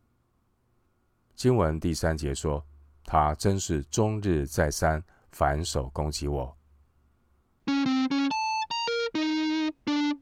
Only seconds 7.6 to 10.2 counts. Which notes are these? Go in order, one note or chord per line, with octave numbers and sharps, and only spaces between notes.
C#4
C4
C#4
A5
A#5
A#4
D#4
D4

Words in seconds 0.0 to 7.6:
经文第三节说：“他真是终日再三反手攻击我。